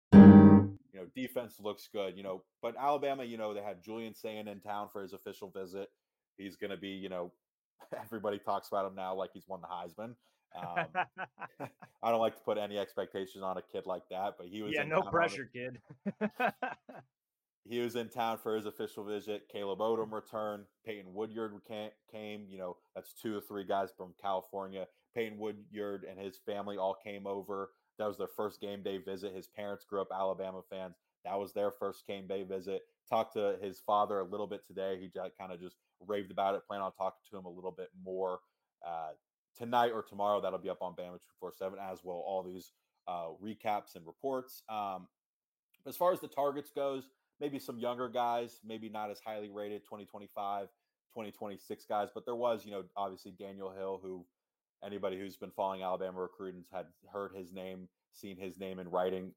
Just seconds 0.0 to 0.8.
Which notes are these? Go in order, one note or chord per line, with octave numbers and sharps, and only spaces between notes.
G2 D#3 G#3 C#4 G4